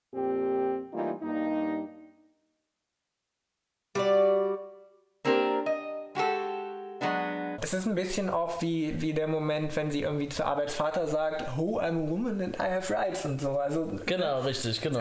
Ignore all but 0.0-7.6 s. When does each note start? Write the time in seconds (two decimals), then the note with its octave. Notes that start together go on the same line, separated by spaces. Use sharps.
0.13 F2 A#2 C4 G4
0.93 E3 G3 A3 A#3 D#4 F4
1.22 G2 A#3 D#4
3.95 G3 F#4 D5
5.25 A#3 C4 D4 G4 A#4
5.66 D#5
6.15 G#3 F#4 G4 A4
7.01 F#3 G#3 B3 D4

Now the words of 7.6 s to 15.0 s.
es ist ein bisschen auch wie, wie der Moment, wenn sie irgendwie zu Arbeitsvater sagt, oh, I'm a woman and I have rights und so. Also Genau, richtig, genau.